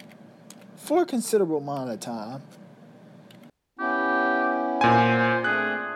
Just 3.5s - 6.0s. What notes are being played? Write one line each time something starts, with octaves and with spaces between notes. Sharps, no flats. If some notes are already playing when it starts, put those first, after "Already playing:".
B3 C#4 E4 G4
A#2 C5 G#5
A3 C4 D4 G#4 F#6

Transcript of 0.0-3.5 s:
for a considerable amount of time.